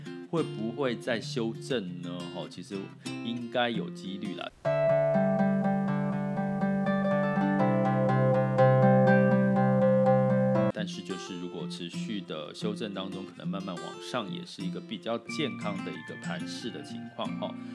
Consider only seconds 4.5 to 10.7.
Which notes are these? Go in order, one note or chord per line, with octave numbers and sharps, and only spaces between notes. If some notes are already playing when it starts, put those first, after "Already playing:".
D3 E5
D3
G3
G3
G3
D3
D3
G3
G3
G3 D5
D5
D3
A4
G3
D4
C3 E4
C3
C3
C3
C3
G3
G3 G4
G3
C3
C3
C3
G3
A2 E4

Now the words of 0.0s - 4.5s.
会不会再修正呢？哦，其实应该有几率啦。